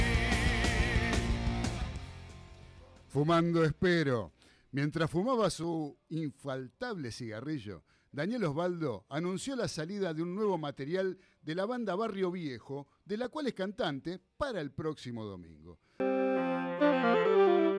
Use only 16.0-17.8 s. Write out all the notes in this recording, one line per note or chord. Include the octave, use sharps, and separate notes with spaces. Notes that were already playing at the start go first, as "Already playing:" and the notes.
Already playing: G3 C4
F3
F3 D4
C4
A#3
A4
G3 A4
G4
F4
E4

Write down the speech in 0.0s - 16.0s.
Fumando espero. Mientras fumaba su infaltable cigarrillo, Daniel Osvaldo anunció la salida de un nuevo material de la banda Barrio Viejo, de la cual es cantante, para el próximo domingo.